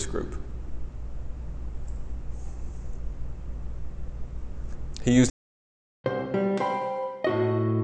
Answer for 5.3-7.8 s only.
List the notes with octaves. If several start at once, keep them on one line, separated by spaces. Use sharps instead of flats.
C2 C5
G3
C5 G5 B5
A2 F#4 D#5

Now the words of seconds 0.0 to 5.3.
group. He used